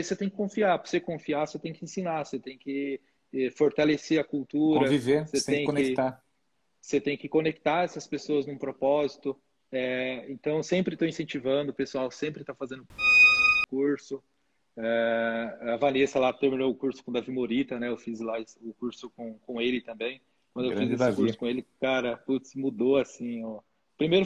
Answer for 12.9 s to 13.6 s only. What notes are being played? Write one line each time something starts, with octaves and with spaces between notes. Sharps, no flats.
D#6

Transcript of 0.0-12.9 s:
isso você tem que confiar. Para você confiar, você tem que ensinar, você tem que eh, fortalecer a cultura. Conviver, você tem que conectar. Você tem que conectar essas pessoas num propósito. É, então, sempre estou incentivando, o pessoal sempre está fazendo